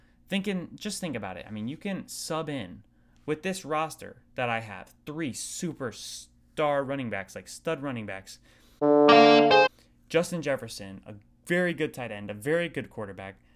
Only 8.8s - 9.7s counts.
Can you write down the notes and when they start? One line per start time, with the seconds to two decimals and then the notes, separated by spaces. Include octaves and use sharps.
8.82 D3
9.09 A#3 F5
9.51 G#4 C5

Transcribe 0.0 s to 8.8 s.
thinking, just think about it. I mean, you can sub in with this roster that I have three superstar running backs, like stud running backs.